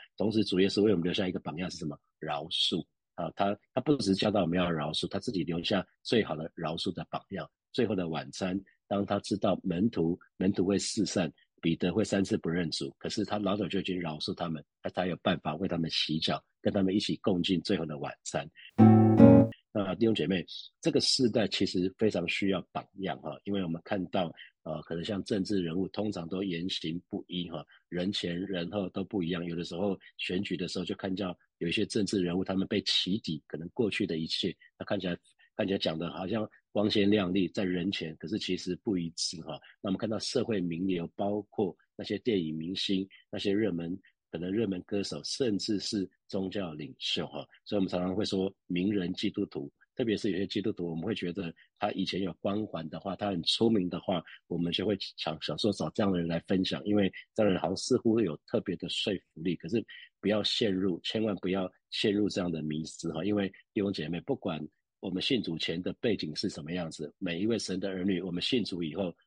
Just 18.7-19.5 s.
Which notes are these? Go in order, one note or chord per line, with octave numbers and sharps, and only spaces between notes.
A2 C4 E4 F#4
F#2 A#2 D#3 G#3 A#3 C#4